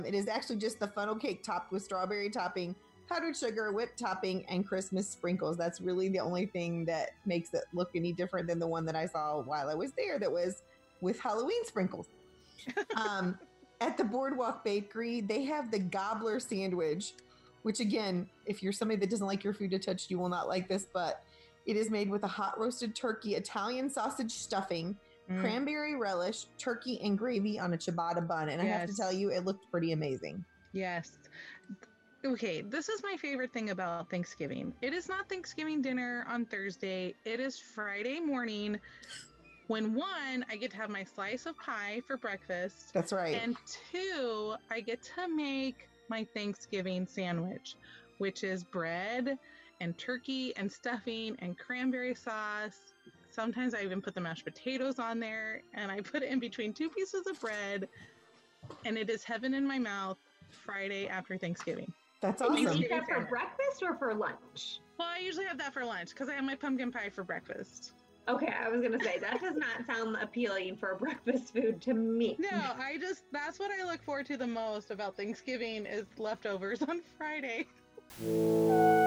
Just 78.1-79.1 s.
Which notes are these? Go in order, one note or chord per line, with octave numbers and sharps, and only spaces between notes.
A2 E3 A3
F#5